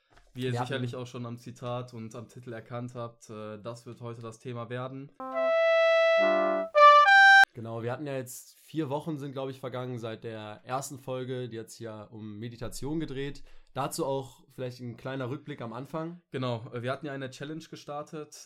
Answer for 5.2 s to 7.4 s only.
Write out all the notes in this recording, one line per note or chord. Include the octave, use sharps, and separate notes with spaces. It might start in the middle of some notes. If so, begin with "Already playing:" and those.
Already playing: C4
E5
G3 D4 F4
D5
G5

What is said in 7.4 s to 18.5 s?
Genau, wir hatten ja jetzt vier Wochen sind, glaube ich, vergangen seit der ersten Folge, die jetzt ja um Meditation gedreht. Dazu auch vielleicht ein kleiner Rückblick am Anfang. Genau, äh, wir hatten ja eine Challenge gestartet.